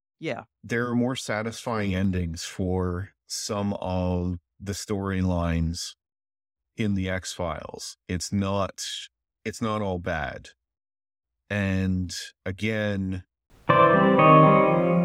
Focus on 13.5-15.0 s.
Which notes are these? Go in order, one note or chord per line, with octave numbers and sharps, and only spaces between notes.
E3 C5 D5
G3 C4
D#3 C#5 D#5
G3 C4
F3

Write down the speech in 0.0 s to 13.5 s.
Yeah. there are more satisfying endings for some of the storylines in the X Files. It's not it's not all bad. And again,